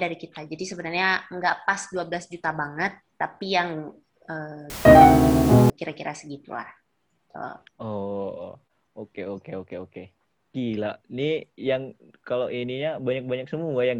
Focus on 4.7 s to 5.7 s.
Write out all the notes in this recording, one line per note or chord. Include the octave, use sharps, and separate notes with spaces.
D2 C3 D#3 D#5
G5
F#5
B2 G#3